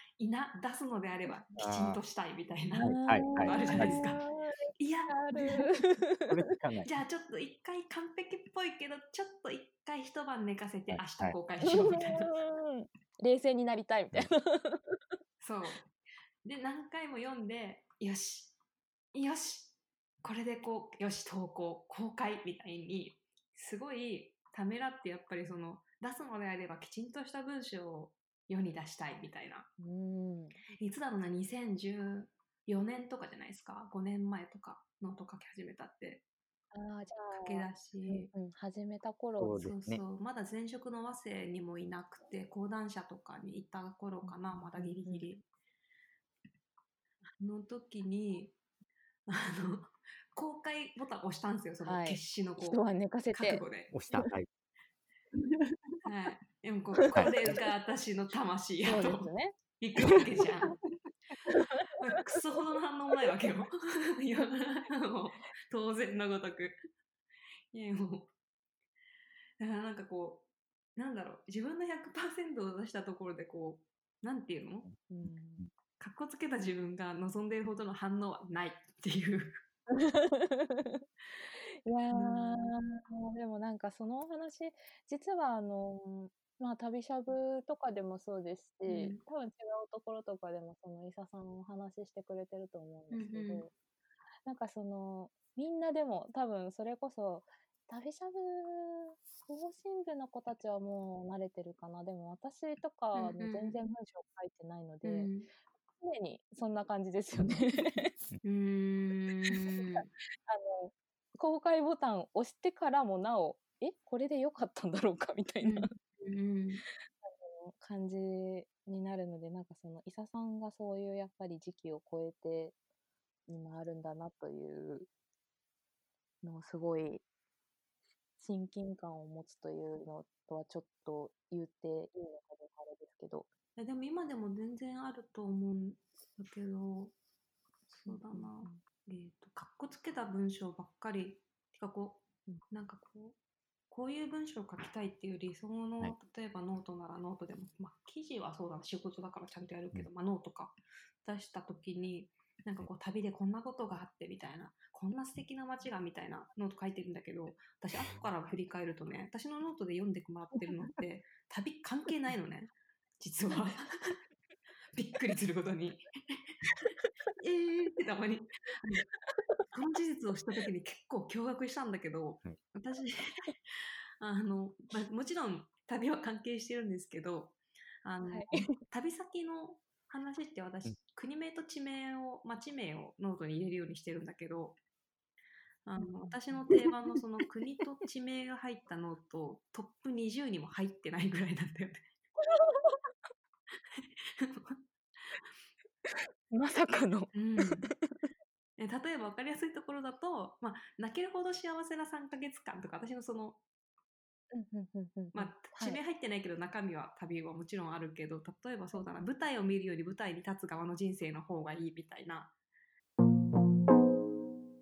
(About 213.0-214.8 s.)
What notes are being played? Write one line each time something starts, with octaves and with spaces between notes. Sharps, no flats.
A#2 F3 A#3
A#2 F3 A#3
B3 D#4 G#4 C5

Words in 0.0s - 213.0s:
いな、出すのであればきちんとしたいみたいな。はいはいあるじゃないですかいや。じゃあちょっと一回完璧っぽいけど、ちょっと一回一晩寝かせてはい明日公開しようみたいな。う ん冷静になりたいみたいな。そう。で、何回も読んで、よし、よし、これでこうよし投稿公開みたいにすごいためらってやっぱりその出すのであればきちんとした文章を世に出したいみたいな。うん。いつだろうな2014 年とかじゃないですか？5年前とかノート書き始めたって。ああ、じゃあ、駆け出し、うんうん、始めた頃。そうそうですね。そうまだ前職の和製にもいなくて講談社とかにいた頃かなまだギリギリ、の時にあの公開ボタン押したんですよそのはい決死のこう、人は寝かせて。覚悟で、押した。はい。はい、でもこここれが私の魂やとそうですね。行くわけじゃんクソほどの反応もないわけよいやもう当然のごとくいやもうだからなんかこ うなんだろう自分の100%を出したところでこ うなんていうの？うん。かっこつけた自分が望んでいるほどの反応はないっていう。いやー、でもなんかそのお話、実はあの、まあ旅しゃぶとかでもそうですし、うん。多分違うところとかでもその伊佐さんお話ししてくれてると思うんですけど、うんうん。なんかその、みんなでも多分それこそ、旅しゃぶ、更新部の子たちはもう慣れてるかな。でも私とか全然文章書いてないので、うん常にそんな感じですよね。うーん あの、公開ボタンを押してからもなお、え、これでよかったんだろうかみたいな、うん感じになるので、なんかその、伊佐さんがそういうやっぱり時期を超えて、今あるんだなというのをすごい親近感を持つというのとはちょっと言っていいのかどうかあれですけど。いやでも今でも全然あると思うんだけどそうだな、えっ、とかっこつけた文章ばっかり。てかこう、うん。なんかこうこういう文章を書きたいっていう理想の、はい。例えばノートならノートでも、まあ、記事はそうだな仕事だからちゃんとやるけど、まあ、ノートか。出した時になんかこう旅でこんなことがあってみたいなこんな素敵な街がみたいなノート書いてるんだけど私後から振り返るとね私のノートで読んでもらってるのって旅関係ないのね実は。びっくりすることに。えー。ってたまに。この事実を知った時に結構驚愕したんだけど、はい。私あの、まあ、もちろん旅は関係してるんですけどあの、はい。旅先の話って私、うん。国名と地名を町名をノートに入れるようにしてるんだけど あの私の定番のその国と地名が入ったノートトップ20にも入ってないぐらいなんだよね。まさかの。うん、え例えば分かりやすいところだと、まあ、泣けるほど幸せな3ヶ月間とか私のその、まあ、はい。地名入ってないけど中身は旅はもちろんあるけど例えばそうだな舞台を見るより舞台に立つ側の人生の方がいいみたいな。